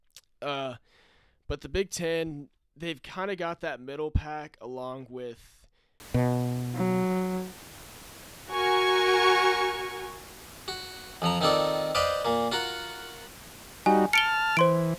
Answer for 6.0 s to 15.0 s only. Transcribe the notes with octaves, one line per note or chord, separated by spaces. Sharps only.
B2
F#3
F#4 A#4 G#5 C#6
F#4
F2 F3 A#5
D#3 C4 D#4 F4 A4 D5
B4 C5 D5 D#5 F5 G5
A#2 A#3
F4 F#4 A#4 F#5
G3 D#4 F#4 G#5
A5 F6 C#7 D7 G7
E3 C5 C6 D7